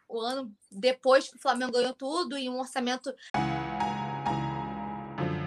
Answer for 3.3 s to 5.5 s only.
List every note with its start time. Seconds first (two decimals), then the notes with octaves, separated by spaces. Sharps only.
3.34 C#2 C#3 E3 F#5 G#5
3.80 G#5 A#5
4.26 C#2 C#3 E3 G#5 A#5
5.18 F#2 D3 F3